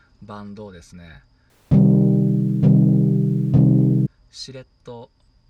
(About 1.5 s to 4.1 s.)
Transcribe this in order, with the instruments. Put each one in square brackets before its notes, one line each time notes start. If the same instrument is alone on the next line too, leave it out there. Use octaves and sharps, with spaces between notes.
[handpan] C3 D#3 G3
C3 D#3 G3
C3 D#3 G3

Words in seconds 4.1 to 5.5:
しれっと